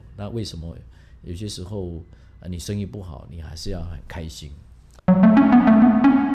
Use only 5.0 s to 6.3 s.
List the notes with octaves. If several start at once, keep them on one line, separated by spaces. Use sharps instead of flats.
F#3
A3
C#4
B3
A3
B3
C#4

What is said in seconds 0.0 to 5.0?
那为什么有些时候啊，你生意不好，你还是要很开心？”